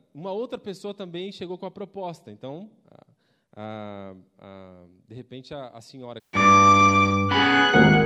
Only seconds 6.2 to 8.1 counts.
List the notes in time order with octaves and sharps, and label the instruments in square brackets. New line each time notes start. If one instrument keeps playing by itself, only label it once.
[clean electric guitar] G2 [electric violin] D6
[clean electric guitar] B3 C#4 B5 [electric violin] G#4 F#6
[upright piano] D#1 G#1 A#3 [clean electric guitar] F#5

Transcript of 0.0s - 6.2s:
uma outra pessoa também chegou com a proposta. Então, a, a, de repente, a, a, senhora